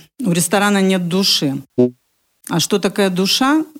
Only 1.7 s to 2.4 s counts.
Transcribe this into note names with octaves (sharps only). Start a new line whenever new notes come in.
B2